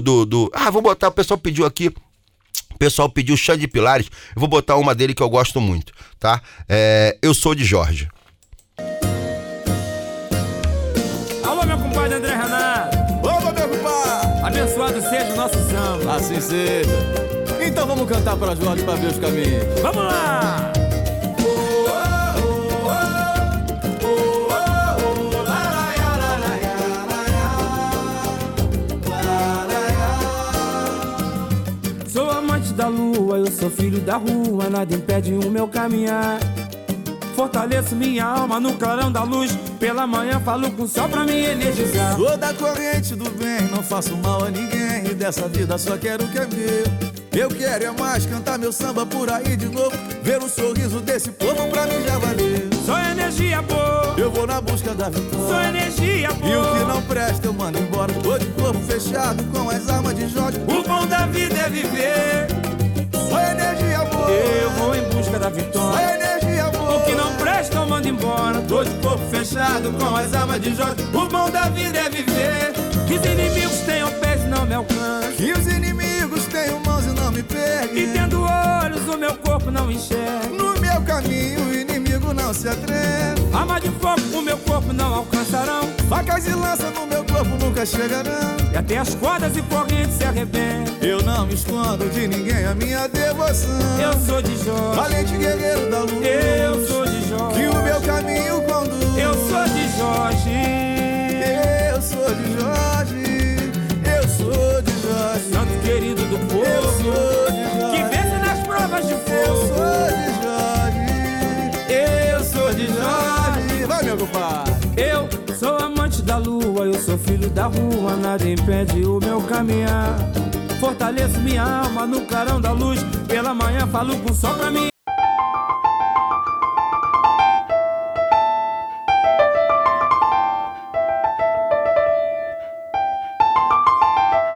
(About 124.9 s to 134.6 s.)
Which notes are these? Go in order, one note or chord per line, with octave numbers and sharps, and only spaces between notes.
G5
G5
A5
C6
D6
C6
A5
G5
C6
D6
D6
C6
A5
D6
D6
C6
A5
G5
E5
E5
A5
G5
E5
D5
E5
D6
C6
D6
C6
A5
G5
E5
G5
A5
E5
E5
D5
E5
D5
E5
G5
A5
C6
D6
C6
A5
G5
E5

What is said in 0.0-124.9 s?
do, do ah, vou botar, o pessoal pediu aqui o pessoal pediu Xande Pilares. Eu vou botar uma dele que eu gosto muito, tá? É, eu sou de Jorge. Compadre André Renato. Opa, meu compadre! Abençoado seja o nosso samba. Assim seja. Então vamos cantar para Jorge para ver os caminhos. Vamos lá! Sou amante da lua, eu sou filho da rua, nada impede o meu caminhar. Fortaleço minha alma no clarão da luz, pela manhã falo com o céu pra me energizar. Sou da corrente do bem, não faço mal a ninguém. E dessa vida só quero o que é meu. Eu quero é mais cantar meu samba por aí de novo. Ver o sorriso desse povo pra mim já valeu. Sou energia boa, Eu vou na busca da sou vitória energia boa. E o que não presta eu mando embora. Tô de corpo fechado com as armas de Jorge. O bom da vida é viver. Sou energia boa. Eu vou em busca da Sou vitória. O que não presta eu mando embora. Tô de corpo fechado com as armas de Jorge. O bom da vida é viver. Que os inimigos tenham pés e não me alcançam. Que os inimigos tenham mãos e não me E peguem tendo olhos o meu corpo não enxerga. No meu caminho o inimigo não se atreve Arma de fogo o meu corpo não alcançarão. Facas e lança no meu corpo nunca chegarão E até as cordas e correntes se arrebentam. Eu não me escondo de ninguém a minha devoção Eu sou de Jorge. Valente guerreiro da luz Eu sou de Jorge. Que o meu caminho conduz Eu sou de Jorge. Eu sou de Jorge Eu sou de Jorge Santo querido do Eu povo. sou de Jorge Que vence nas provas de Eu fogo. sou de Jorge De Jorge. Vai meu compadre Eu sou amante da lua, eu sou filho da rua, nada impede o meu caminhar. Fortaleço minha alma no clarão da luz, pela manhã falo com o sol pra me